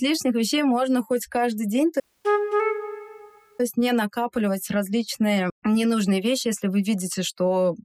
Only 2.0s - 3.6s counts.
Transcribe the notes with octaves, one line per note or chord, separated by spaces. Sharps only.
G#4
G#4
A4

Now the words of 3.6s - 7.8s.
есть не накапливать различные ненужные вещи, если вы видите, что